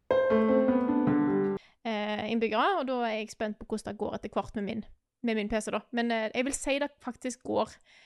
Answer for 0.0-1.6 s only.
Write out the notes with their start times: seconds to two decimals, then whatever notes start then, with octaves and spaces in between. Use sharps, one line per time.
0.11 C5
0.30 A3
0.49 C4
0.68 B3
0.88 D4
1.07 D3
1.27 G3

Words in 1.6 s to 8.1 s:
eh, innbyggere, og da er jeg spent på hvordan det går etter hvert med min, med min PC, da. Men eh, jeg vil si det faktisk går